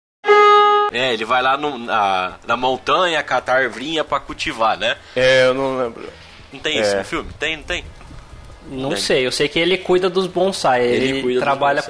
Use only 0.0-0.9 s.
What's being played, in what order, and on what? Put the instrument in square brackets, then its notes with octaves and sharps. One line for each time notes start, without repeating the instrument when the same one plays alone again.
[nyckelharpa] G#4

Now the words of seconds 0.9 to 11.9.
É, ele vai lá no- na, na montanha catar arvrinha pra cultivar, né? É, eu não lembro. Não tem isso É. no filme? Tem, não tem? Não Tem. sei, eu sei que ele cuida dos bonsai. Ele Ele, cuida dos trabalha bonsai.